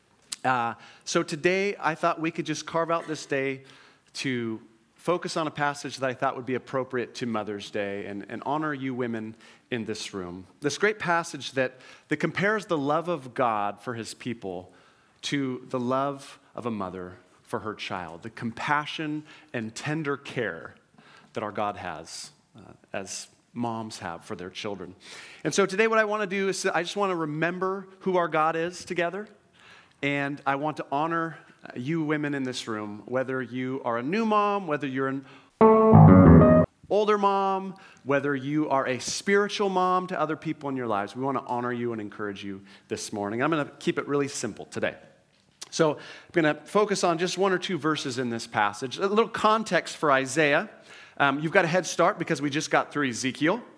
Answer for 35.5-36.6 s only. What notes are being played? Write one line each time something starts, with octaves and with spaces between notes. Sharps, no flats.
A3
G#1
F#2
E2
D#5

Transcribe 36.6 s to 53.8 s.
older mom, whether you are a spiritual mom to other people in your lives. We want to honor you and encourage you this morning. I'm going to keep it really simple today. So I'm going to focus on just one or two verses in this passage. A little context for Isaiah. Um, you've got a head start because we just got through Ezekiel.